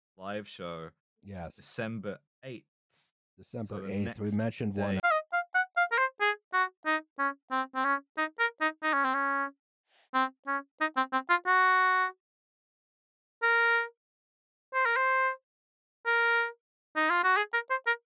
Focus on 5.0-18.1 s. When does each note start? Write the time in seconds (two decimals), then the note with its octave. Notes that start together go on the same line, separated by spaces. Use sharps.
5.04 F5
5.11 D#5
5.33 F5
5.55 F#5
5.77 F5
5.92 A#4
5.98 C5
6.21 G#4
6.53 F#4
6.86 D#4
7.19 C#4
7.52 C4
7.75 C4
7.84 C#4
8.18 D#4
8.39 A#4
8.61 D#4
8.83 D#4
8.93 C#4
9.04 C4
9.14 C#4
10.14 C4
10.47 C#4
10.81 D#4
10.97 C4
11.13 C4
11.30 F4
11.46 F#4
13.43 A#4
14.74 C5
14.86 A#4
14.97 C5
16.06 A#4
16.96 D#4
17.10 F4
17.24 F#4
17.37 G#4
17.54 A#4
17.70 C5
17.87 A#4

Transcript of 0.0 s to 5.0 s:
live show Yes, December eighth. December the eighth. We next mentioned one day.